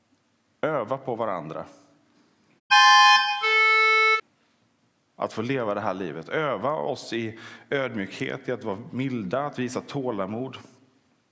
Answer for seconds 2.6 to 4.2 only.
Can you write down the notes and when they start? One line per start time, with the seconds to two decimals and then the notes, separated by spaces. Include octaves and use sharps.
2.71 G#5 C6 G6 A6
3.42 A4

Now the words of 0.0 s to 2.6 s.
Öva på varandra.